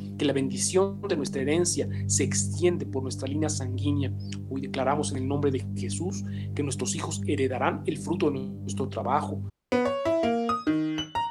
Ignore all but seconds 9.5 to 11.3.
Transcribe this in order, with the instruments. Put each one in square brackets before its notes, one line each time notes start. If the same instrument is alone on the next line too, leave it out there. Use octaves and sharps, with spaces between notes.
[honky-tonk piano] B3
C#5
E4
A#3
D#6
D#3
F#7
A#5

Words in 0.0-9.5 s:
que la bendición de nuestra herencia se extiende por nuestra línea sanguínea. Hoy declaramos en el nombre de Jesús que nuestros hijos heredarán el fruto de nuestro trabajo.